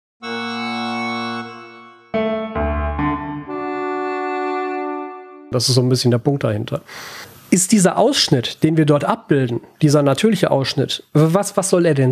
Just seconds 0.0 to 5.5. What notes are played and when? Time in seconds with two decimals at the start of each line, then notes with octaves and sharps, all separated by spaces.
0.23 A#2 A#3 F#5 C#6 E6
2.14 A3
2.55 D2
2.99 D3
3.48 D4 F#4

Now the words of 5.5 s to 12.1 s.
Das ist so ein bisschen der Punkt dahinter. Ist dieser Ausschnitt, den wir dort abbilden, dieser natürliche Ausschnitt, was, was soll er denn